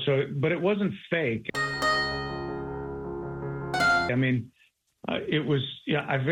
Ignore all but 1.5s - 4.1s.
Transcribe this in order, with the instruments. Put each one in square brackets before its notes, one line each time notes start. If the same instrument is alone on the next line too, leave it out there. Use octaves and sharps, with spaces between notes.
[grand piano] C#3 [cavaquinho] D#5
[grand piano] C#2
[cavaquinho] D#5
[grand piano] C#2
C#3
F3
C#3
C#2
C#2
F3
C#3
C#3
F3
[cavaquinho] F#5
[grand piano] F2 [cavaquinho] F5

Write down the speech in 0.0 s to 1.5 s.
So, but it wasn't fake.